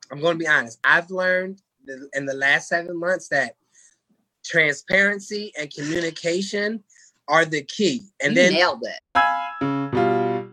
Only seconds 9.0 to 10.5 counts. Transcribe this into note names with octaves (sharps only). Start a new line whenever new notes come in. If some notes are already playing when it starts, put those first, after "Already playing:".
F5 G#5 B5 E6 G#6
C#3
B2 G3 F4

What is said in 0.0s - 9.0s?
I'm going to be honest. I've learned in the last seven months that transparency and communication are the key. And you then nailed it.